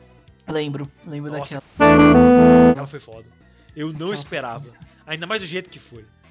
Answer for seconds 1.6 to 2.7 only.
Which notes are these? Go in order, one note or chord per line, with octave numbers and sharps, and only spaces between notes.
E2 E3 A3 D4
D4
B3
E2 E3 A3